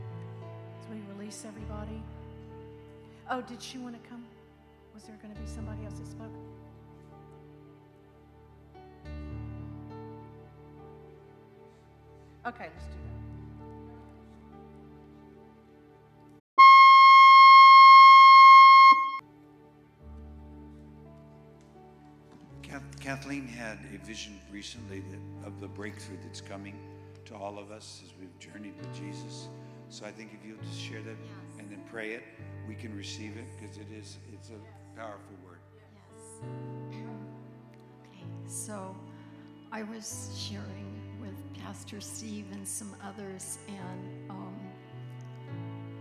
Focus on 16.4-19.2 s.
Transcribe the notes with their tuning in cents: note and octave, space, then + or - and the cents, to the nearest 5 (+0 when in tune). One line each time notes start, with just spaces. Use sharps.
C6 +45